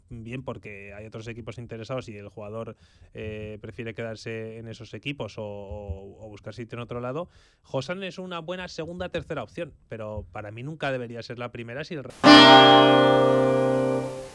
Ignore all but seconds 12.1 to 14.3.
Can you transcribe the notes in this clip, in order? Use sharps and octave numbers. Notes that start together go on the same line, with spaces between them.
C3 A#3 D4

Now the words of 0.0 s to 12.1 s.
bien porque hay otros equipos interesados y el jugador eh, prefiere quedarse en esos equipos o, o- o buscar sitio en otro lado, Josan es una buena segunda, tercera opción. Pero para mí nunca debería ser la primera si